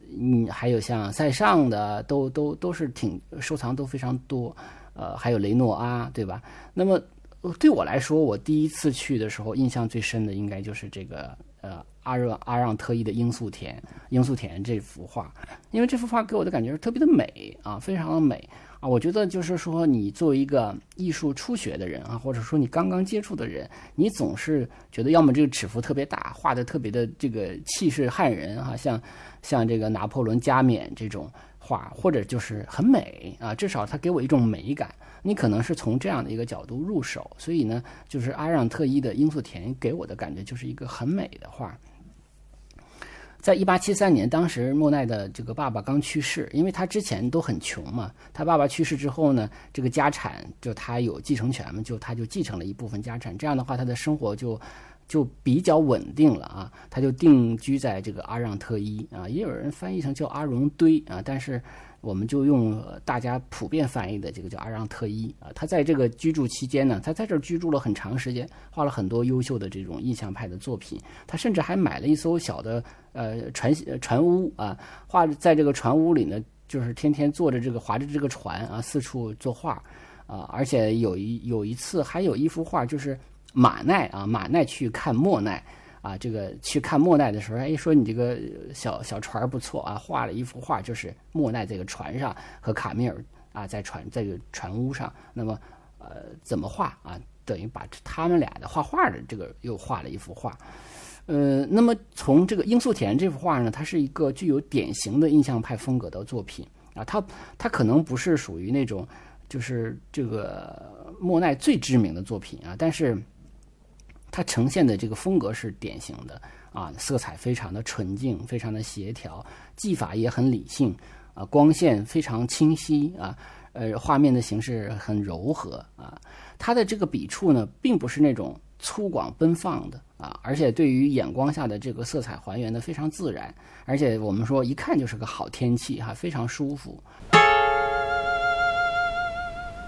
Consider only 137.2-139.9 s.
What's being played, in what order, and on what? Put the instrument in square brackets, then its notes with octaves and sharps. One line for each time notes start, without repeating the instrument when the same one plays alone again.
[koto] G#4 A4 C#5 [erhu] F5